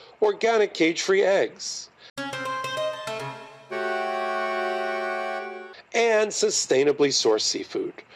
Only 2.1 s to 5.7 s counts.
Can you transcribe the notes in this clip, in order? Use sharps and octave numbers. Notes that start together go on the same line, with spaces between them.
C#4
C4
C5
C5
D#5
A5
A3
C#3
A3 F#4 G4 C#5 F#5 G5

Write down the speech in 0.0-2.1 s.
organic cage free eggs,